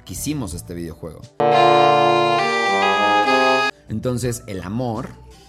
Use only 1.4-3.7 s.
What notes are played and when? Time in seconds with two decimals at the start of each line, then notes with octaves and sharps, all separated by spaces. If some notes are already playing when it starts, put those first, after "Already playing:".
Already playing: A#2 D3
1.52 F4
2.39 A#2 G4
2.67 G2
2.82 G#4
2.96 G#2
3.25 C3 G#4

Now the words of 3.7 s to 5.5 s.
Entonces el amor